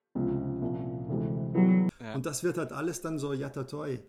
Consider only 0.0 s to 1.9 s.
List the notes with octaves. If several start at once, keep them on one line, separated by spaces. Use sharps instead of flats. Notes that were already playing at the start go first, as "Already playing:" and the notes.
C#2 C3 F3 G#3
C2 A#2 F3
D2 C3 E3 G#3
E3 F#3 G3 B3 E4 G#4